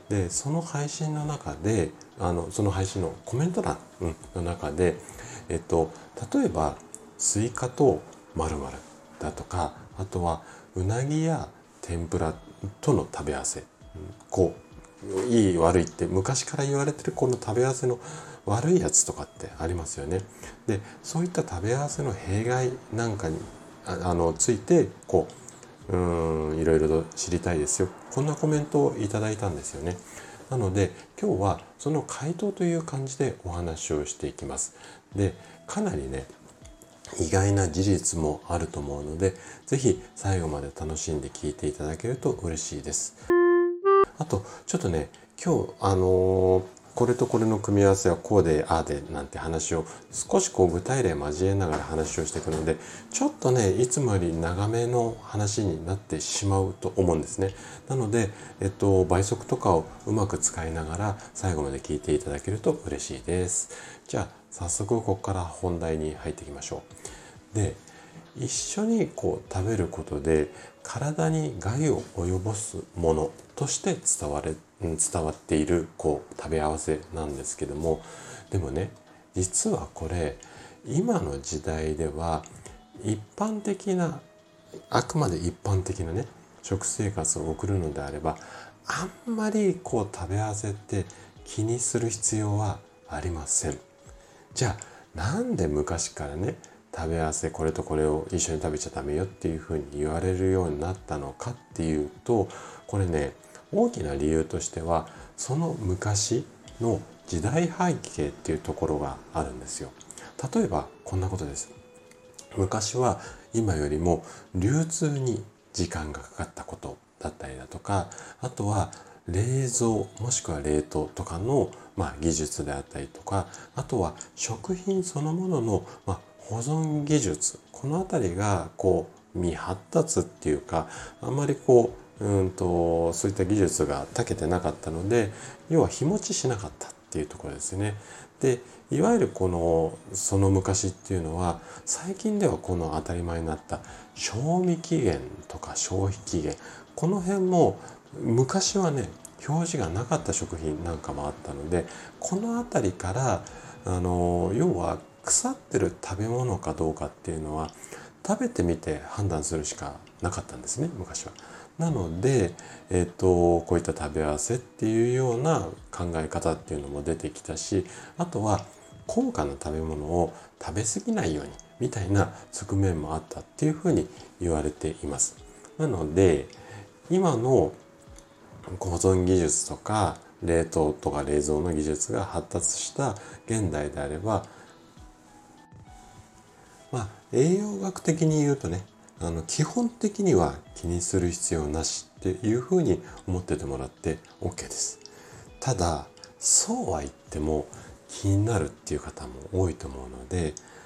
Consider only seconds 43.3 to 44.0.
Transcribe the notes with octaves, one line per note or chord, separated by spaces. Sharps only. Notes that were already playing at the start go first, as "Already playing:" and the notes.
Already playing: F4
G4